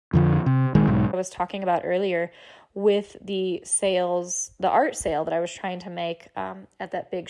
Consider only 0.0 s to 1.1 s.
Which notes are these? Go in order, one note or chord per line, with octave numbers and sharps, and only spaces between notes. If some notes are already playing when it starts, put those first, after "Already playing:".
F2 D3 F3
C3
A#1 D#3 G#3
B1 G#2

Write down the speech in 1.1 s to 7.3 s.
was talking about earlier with the sales, the art sale that I was trying to make um, at that big